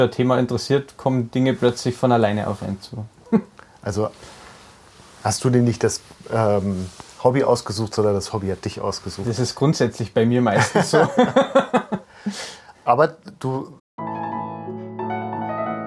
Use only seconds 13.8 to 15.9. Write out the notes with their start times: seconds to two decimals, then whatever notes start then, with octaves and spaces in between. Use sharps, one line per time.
13.98 A2 E3 B5
14.07 A5
14.15 G#5
14.23 A5
14.32 A2 E3 B5
14.66 A2 F#3
14.99 A2 F#3 A5
15.10 F#5
15.22 F#5
15.33 A2 E3 A5
15.41 F#5
15.49 D#5
15.58 E5
15.66 A2 E3 F#5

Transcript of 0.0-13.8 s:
ein Thema interessiert, kommen Dinge plötzlich von alleine auf einen zu. Also hast du dir nicht das ähm, Hobby ausgesucht, sondern das Hobby hat dich ausgesucht? Das ist grundsätzlich bei mir meistens so. Aber du